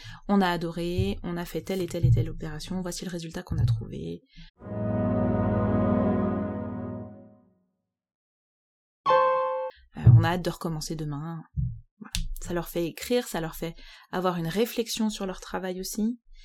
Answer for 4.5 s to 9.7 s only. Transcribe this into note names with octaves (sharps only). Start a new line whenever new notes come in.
A1 F#2 F#3 G#3 B3
C5 A5 C6 C#6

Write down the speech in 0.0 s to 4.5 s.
On a adoré, on a fait telle et telle et telle opération. Voici le résultat qu'on a trouvé.